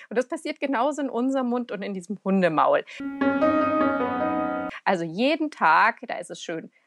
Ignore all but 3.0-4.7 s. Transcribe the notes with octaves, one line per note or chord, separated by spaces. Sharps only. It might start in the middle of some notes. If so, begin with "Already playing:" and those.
Already playing: C#4
C#4
D#4
D#4
C#4
B3
D#4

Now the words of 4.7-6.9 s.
Also jeden Tag, da ist es schön